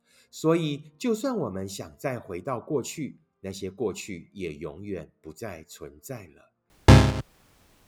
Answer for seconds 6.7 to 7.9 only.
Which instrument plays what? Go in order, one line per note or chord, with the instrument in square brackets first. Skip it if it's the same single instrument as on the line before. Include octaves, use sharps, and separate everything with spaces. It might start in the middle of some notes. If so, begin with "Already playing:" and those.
[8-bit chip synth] C#2 G#2 C3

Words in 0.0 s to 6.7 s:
所以，就算我们想再回到过去，那些过去也永远不再存在了。